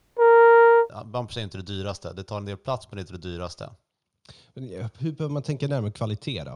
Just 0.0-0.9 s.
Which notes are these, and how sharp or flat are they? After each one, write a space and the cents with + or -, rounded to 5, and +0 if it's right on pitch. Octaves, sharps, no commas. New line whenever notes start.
A#4 -5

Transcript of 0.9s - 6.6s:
bumpers är inte det dyraste. Det tar en del plats men det är inte det dyraste. Men hur behöver man tänka närmare kvalitet då?